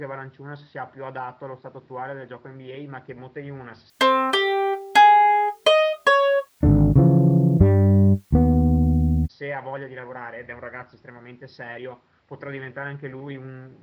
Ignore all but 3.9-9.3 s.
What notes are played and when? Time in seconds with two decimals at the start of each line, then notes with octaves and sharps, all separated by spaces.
4.01 C4
4.33 G4
4.95 G#4
5.66 D#5
6.07 C#5
6.63 G#1 C#2 D3 D4
6.96 C#3 E3 F3
7.60 G2 G3
8.32 D#2 B3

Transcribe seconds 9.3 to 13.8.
se ha voglia di lavorare ed è un ragazzo estremamente serio, potrà diventare anche lui un-